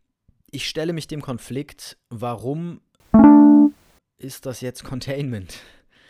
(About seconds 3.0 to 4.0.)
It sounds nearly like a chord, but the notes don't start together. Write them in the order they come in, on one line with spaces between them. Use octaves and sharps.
A3 C#4 D4